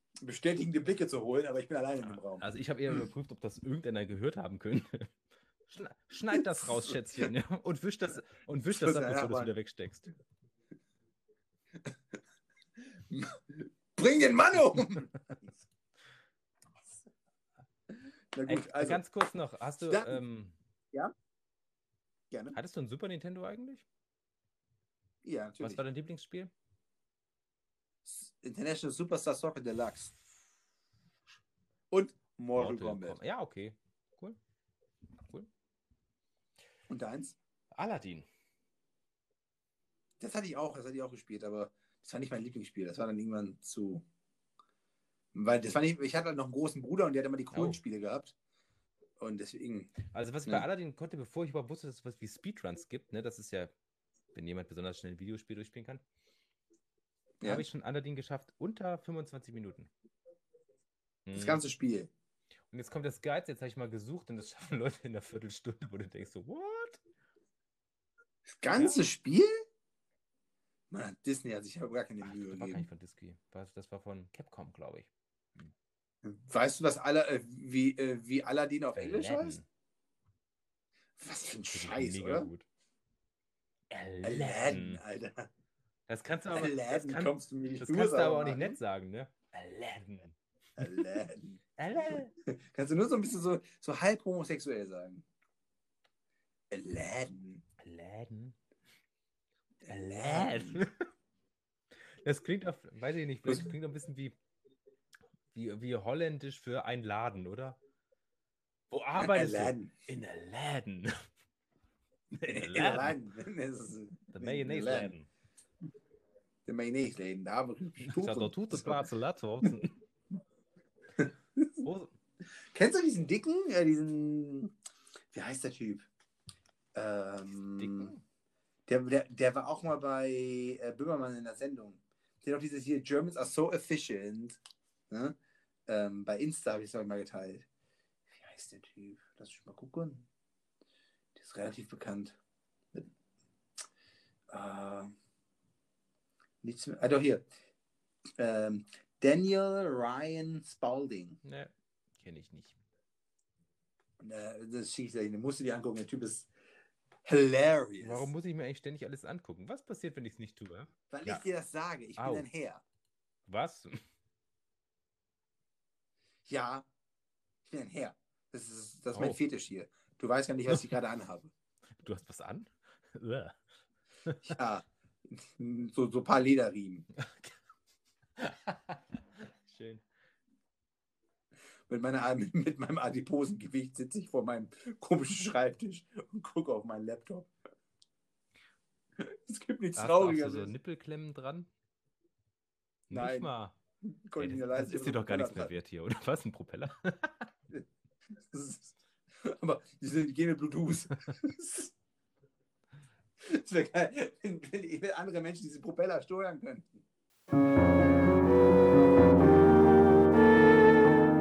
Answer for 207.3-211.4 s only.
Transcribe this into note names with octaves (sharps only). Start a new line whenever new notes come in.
C#3 C#5
F2
C#3
F#3
F#3 B4
F#3
C#3
F2
D#3 G4
A#3
A#3
D#3
A#3 A4
D#3
A#3
D#3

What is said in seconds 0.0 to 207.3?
bestätigende Blicke zu holen, aber ich bin alleine im Raum. Also ich habe eher überprüft, ob das irgendeiner gehört haben könnte. Schne- Schneid das raus, Schätzchen, ja? Und wisch das, und wisch das Das ab, bevor du es wieder wegsteckst. Bring den Mann um! Na Ey, gut, also ganz kurz noch, hast du, Dann- ähm, gerne. hattest du ein Super Nintendo eigentlich? Ja, Was natürlich. war dein Lieblingsspiel? International Superstar Soccer Deluxe. Und Mortal, Mortal Kombat. Kombat. Ja, okay. Cool. Cool. Und deins? Aladdin. Das hatte ich auch, das hatte ich auch gespielt, aber das war nicht mein Lieblingsspiel. Das war dann irgendwann zu. Weil das war nicht, ich hatte halt noch einen großen Bruder und der hat immer die coolen Oh. Spiele gehabt. Und deswegen. Also was ich Ja. bei Aladdin konnte, bevor ich überhaupt wusste, dass es was wie Speedruns gibt, ne, das ist ja, wenn jemand besonders schnell ein Videospiel durchspielen kann, Ja. habe ich schon Aladdin geschafft unter 25 Minuten. Das Mhm. ganze Spiel. Und jetzt kommt das Geilste, jetzt habe ich mal gesucht und das schaffen Leute in einer Viertelstunde, wo du denkst so, what? Das ganze Spiel? Mann, Disney hat sich aber gar keine Ach, Mühe das war gar nicht gegeben. von Disney. Das war von Capcom, glaube ich. Weißt du, was aller, äh, wie, äh, wie Aladdin auf Englisch Aladdin. heißt? Was für ein Das Scheiß, mega oder? gut. Aladdin, Aladdin. Alter. Das kannst du aber, das Aladdin, kann, kommst du mir nicht das kannst du aber auch nicht nett sagen, ne? Aladdin. Aladdin. Aladdin. Kannst du nur so ein bisschen so, so halb homosexuell sagen. Aladdin. Aladdin. Das klingt auf, weiß ich nicht, vielleicht klingt ein bisschen wie, wie, wie holländisch für ein Laden, oder? Wo arbeitest du? In Aladdin. In Aladdin. Das ist- Der Mayonnaise-Laden. Der Mayonnaise-Laden. Da haben wir Ich hatte tut das Latzen. Wo- Kennst du diesen dicken, äh, diesen, wie heißt der Typ? Ähm, Dicken? Der, der, der war auch mal bei äh, Böhmermann in der Sendung. Der hat auch dieses hier, Germans are so efficient. Ne? Ähm, bei Insta habe ich es auch mal geteilt. Wie heißt der Typ? Lass mich mal gucken. Der ist relativ bekannt. Mit, äh, nichts mehr. Ah, doch hier. Ähm, Daniel Ryan Spalding. Ne, kenne ich nicht. Und, äh, das schicke ich. Den musst du dir angucken. Der Typ ist hilarious. Warum muss ich mir eigentlich ständig alles angucken? Was passiert, wenn ich es nicht tue? Weil Ja. ich dir das sage. Ich Au. bin ein Herr. Was? Ja, ich bin ein Herr. Das ist, das ist mein. Fetisch hier. Du weißt gar nicht, was ich gerade anhabe. Du hast was an? Ja, so, so ein paar Lederriemen. Schön. Mit, meiner, mit, meinem adiposen Gewicht sitze ich vor meinem komischen Schreibtisch und gucke auf meinen Laptop. Es gibt nichts Hast du so, Traurigeres. Nippelklemmen dran? Nein. Nicht mal. Ey, das, das ist dir doch gar nichts mehr wert hier, oder was? Ein Propeller? Das ist- Aber die, sind, die gehen mit Bluetooth. Es wäre geil, wenn, wenn, andere Menschen diese Propeller steuern könnten.